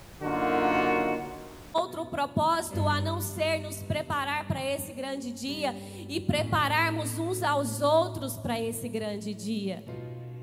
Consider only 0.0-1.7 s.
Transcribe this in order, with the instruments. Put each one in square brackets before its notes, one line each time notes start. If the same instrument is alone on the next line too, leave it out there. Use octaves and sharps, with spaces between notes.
[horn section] F#2 D3 A#3 D#4 F4 F#4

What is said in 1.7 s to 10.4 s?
outro propósito a não ser nos preparar para esse grande dia e prepararmos uns aos outros para esse grande dia.